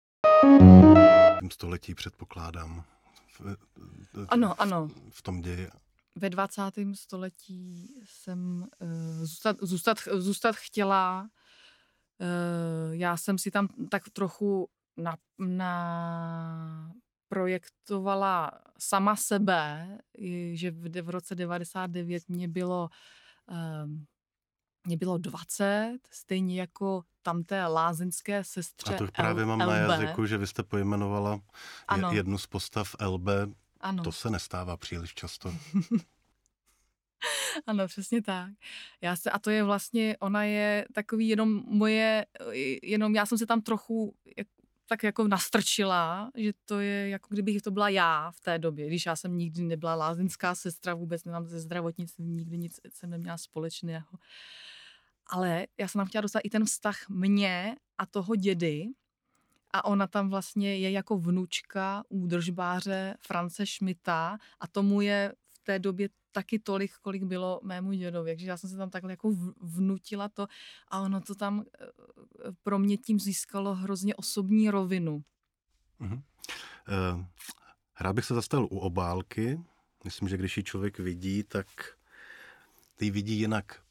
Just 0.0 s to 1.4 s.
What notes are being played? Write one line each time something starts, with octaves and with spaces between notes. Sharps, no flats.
D#5
C#4
F#2
D#4
E5